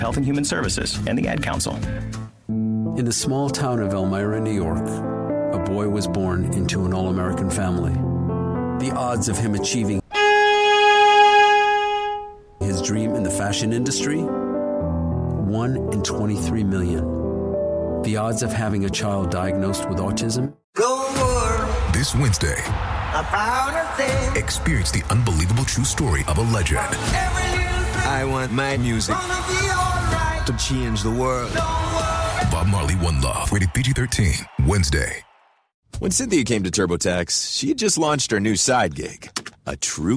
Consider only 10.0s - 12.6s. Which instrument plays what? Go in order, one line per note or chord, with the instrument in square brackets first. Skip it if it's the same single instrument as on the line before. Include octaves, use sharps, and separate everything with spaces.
[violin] G#4 [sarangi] G#5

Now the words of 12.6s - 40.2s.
his dream in the fashion industry? 1 in 23 million. The odds of having a child diagnosed with autism? Go more. This Wednesday, experience the unbelievable true story of a legend. I want my music to change the world. Bob Marley One Love, rated PG 13, Wednesday. When Cynthia came to TurboTax, she had just launched her new side gig, a true